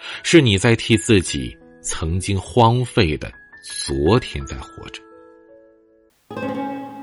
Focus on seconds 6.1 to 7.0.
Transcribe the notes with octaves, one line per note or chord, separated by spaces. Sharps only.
G#4
C5
C#4
C4
C#4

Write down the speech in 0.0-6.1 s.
是你在替自己曾经荒废的昨天在活着。